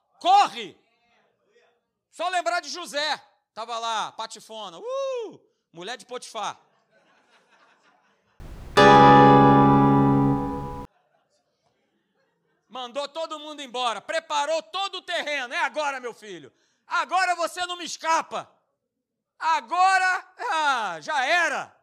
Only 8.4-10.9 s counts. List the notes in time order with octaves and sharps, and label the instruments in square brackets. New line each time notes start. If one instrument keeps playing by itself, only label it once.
[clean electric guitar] C#2 G3 [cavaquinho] G#4 B4 D5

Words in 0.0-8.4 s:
corre! Só lembrar de José. Tava lá, patifona. Uh! Mulher de Potifar.